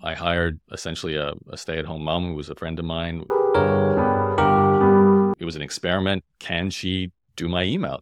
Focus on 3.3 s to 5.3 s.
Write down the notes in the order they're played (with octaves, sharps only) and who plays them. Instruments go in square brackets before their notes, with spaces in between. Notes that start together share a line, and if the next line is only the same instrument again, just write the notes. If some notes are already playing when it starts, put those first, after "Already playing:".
Already playing: [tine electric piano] G4 G#4 A#4 B4
[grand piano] G1 [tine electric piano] A#4 C#5
[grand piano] G2 G3 B3 G4
[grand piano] G1 [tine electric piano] G4 A#4
[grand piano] G2 G3 B3 G4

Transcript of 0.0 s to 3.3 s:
I hired essentially a, a stay at home mom who was a friend of mine.